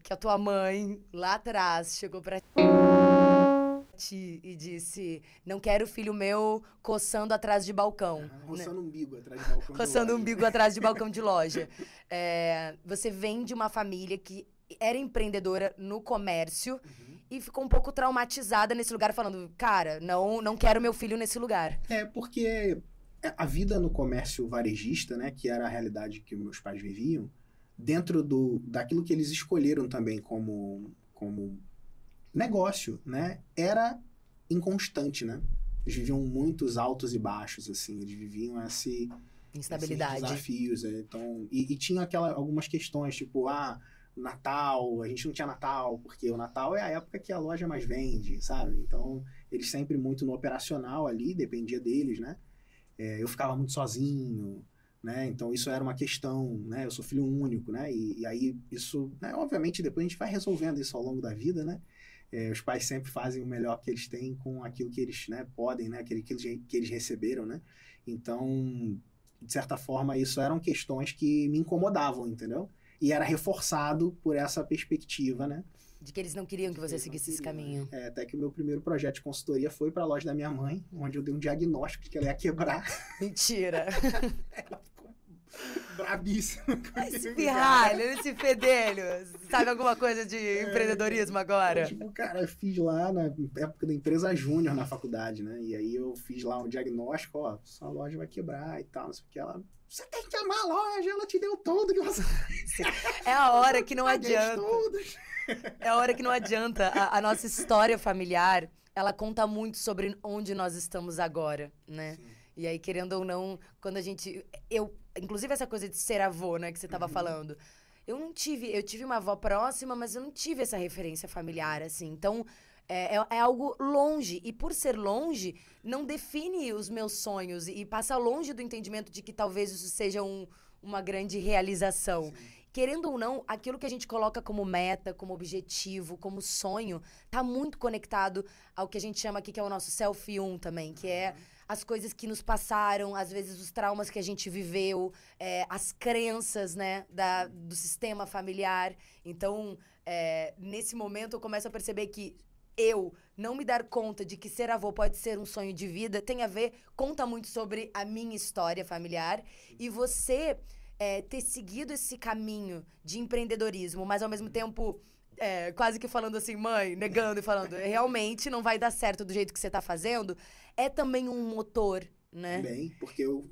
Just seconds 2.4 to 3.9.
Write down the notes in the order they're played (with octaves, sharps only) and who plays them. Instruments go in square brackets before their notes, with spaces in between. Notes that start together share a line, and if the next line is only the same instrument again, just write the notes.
[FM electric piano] F3 F#3 D#4 [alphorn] C#4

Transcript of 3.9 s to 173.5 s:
ti e disse: Não quero filho meu coçando atrás de balcão. Uhum, roçando né? umbigo atrás de balcão. Roçando umbigo atrás de balcão de loja. É, você vem de uma família que era empreendedora no comércio uhum. e ficou um pouco traumatizada nesse lugar, falando: Cara, não, não quero meu filho nesse lugar. É, porque a vida no comércio varejista, né, que era a realidade que meus pais viviam dentro do, daquilo que eles escolheram também como, como negócio, né? Era inconstante, né? Eles viviam muitos altos e baixos, assim. Eles viviam esse... Instabilidade. desafios, né? então... E, e tinha aquela, algumas questões, tipo, ah... Natal, a gente não tinha Natal, porque o Natal é a época que a loja mais vende, sabe? Então, eles sempre muito no operacional ali, dependia deles, né? É, eu ficava muito sozinho, né? Então isso era uma questão, né? Eu sou filho único, né? E, e aí isso, né? obviamente, depois a gente vai resolvendo isso ao longo da vida, né? É, os pais sempre fazem o melhor que eles têm com aquilo que eles né, podem, né? Aquilo que eles, que eles receberam, né? Então, de certa forma, isso eram questões que me incomodavam, entendeu? E era reforçado por essa perspectiva, né? De que eles não queriam que você seguisse esse caminho. É, até que o meu primeiro projeto de consultoria foi para a loja da minha mãe, onde eu dei um diagnóstico de que ela ia quebrar. Mentira! ela ficou brabíssima. Esse pirralho, esse fedelho. Sabe alguma coisa de é, empreendedorismo agora? tipo, cara, eu fiz lá na época da empresa júnior na faculdade, né? E aí eu fiz lá um diagnóstico, ó, sua loja vai quebrar e tal, não sei o que. Ela, você tem que amar a loja, ela te deu tudo que você... É a hora que não adianta. Todos. É a hora que não adianta. A, a, nossa história familiar, ela conta muito sobre onde nós estamos agora, né? Sim. E aí, querendo ou não, quando a gente. Eu, inclusive, essa coisa de ser avô, né, que você tava uhum. falando. Eu não tive. Eu tive uma avó próxima, mas eu não tive essa referência familiar, assim. Então. É, é, é, algo longe. E por ser longe, não define os meus sonhos. E passa longe do entendimento de que talvez isso seja um, uma grande realização. Sim querendo ou não, aquilo que a gente coloca como meta, como objetivo, como sonho, tá muito conectado ao que a gente chama aqui que é o nosso self 1 também, que é as coisas que nos passaram, às vezes os traumas que a gente viveu, é, as crenças, né, da, do sistema familiar. Então, é, nesse momento eu começo a perceber que eu não me dar conta de que ser avô pode ser um sonho de vida tem a ver, conta muito sobre a minha história familiar. E você é, ter seguido esse caminho de empreendedorismo, mas ao mesmo tempo. É, quase que falando assim, mãe, negando e falando, realmente não vai dar certo do jeito que você tá fazendo, é também um motor né? Bem, porque eu